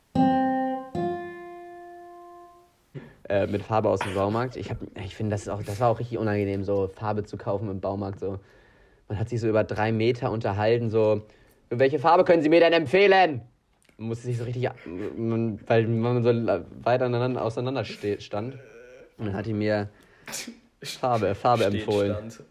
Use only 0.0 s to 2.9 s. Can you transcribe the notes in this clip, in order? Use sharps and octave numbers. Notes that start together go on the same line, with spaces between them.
C4
F4